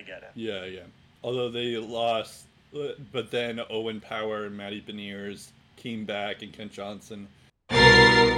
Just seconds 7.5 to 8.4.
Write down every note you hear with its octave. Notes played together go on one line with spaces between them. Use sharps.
C2 B2 A#4 A6 C7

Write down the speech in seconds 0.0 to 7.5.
get it. yeah, yeah. Although they lost, but then Owen Power and Matty Beniers came back, and Kent Johnson